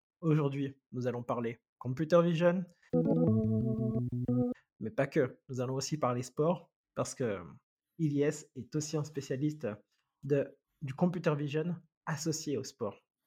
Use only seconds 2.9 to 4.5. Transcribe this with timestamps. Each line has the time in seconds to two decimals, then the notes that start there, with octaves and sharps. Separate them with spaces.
2.93 E3 B3
3.05 A3 C#4
3.10 E3
3.16 B3
3.27 A2 A3
3.44 A2
3.61 B2
3.78 B2
3.95 B2
4.12 B2
4.28 B2 B3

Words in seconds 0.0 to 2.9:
Aujourd'hui, nous allons parler computer vision,